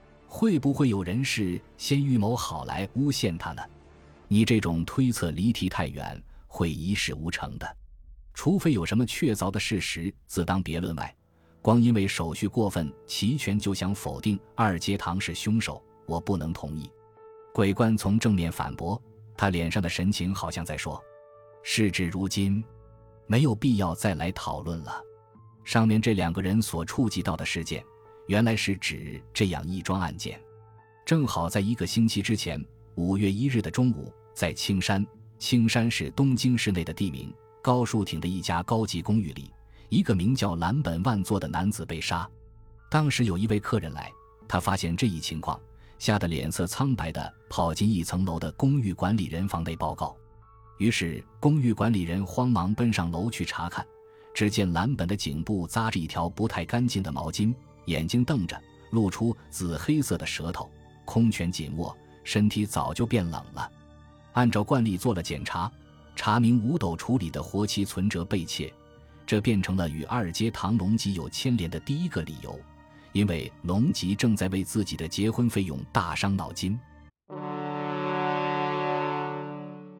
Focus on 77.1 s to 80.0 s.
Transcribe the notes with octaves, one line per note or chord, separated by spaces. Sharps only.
D3 F#3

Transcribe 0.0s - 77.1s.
会不会有人事先预谋好来诬陷他呢？你这种推测离题太远，会一事无成的。除非有什么确凿的事实，自当别论外，光因为手续过分齐全就想否定二阶堂是凶手，我不能同意。鬼官从正面反驳，他脸上的神情好像在说：“事至如今，没有必要再来讨论了。上面这两个人所触及到的事件，原来是指这样一桩案件。正好在一个星期之前，五月一日的中午，在青山，青山是东京市内的地名，高树町的一家高级公寓里，一个名叫蓝本万作的男子被杀。当时有一位客人来，他发现这一情况。”吓得脸色苍白的跑进一层楼的公寓管理人房内报告，于是公寓管理人慌忙奔上楼去查看，只见蓝本的颈部扎着一条不太干净的毛巾，眼睛瞪着，露出紫黑色的舌头，空拳紧握，身体早就变冷了。按照惯例做了检查，查明五斗处理的活期存折被窃，这变成了与二阶堂龙吉有牵连的第一个理由。因为龙吉正在为自己的结婚费用大伤脑筋，